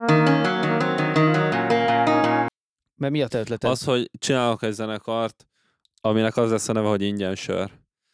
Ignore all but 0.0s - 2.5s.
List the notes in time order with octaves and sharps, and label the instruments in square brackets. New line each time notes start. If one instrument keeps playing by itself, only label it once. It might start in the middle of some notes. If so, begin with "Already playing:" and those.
Already playing: [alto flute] A#3
[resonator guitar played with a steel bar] D#3
C#4
F#3
[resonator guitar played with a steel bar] D#3 [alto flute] A#3
[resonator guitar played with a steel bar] F#3 [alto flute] C4
[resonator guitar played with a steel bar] D#3
[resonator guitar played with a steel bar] D#3 [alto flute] D#4
[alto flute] F4
[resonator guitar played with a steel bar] F#3
[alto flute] D#4
[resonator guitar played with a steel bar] A#2 [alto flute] C#4
[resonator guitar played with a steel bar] A#3
A#2
D#4
A#2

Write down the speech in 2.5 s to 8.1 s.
Mert mi a te ötleted? Az, hogy csinálok egy zenekart, aminek az lesz a neve, hogy ingyen sör.